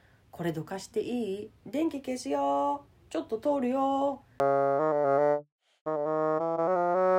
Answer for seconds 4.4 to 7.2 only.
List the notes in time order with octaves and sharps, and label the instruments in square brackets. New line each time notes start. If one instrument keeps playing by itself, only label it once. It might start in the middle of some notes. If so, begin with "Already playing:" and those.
Already playing: [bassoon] C#3
D#3
D3
C#3
D3
D#3
D3
D#3
E3
E3
F#3
F3
F#3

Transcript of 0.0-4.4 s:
これどかしていい？電気消すよ。ちょっと通るよ。